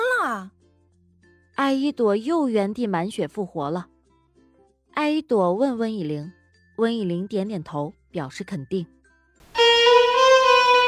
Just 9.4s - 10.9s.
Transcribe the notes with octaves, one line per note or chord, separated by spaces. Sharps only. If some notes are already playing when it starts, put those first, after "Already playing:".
A#4
B4
C5
B4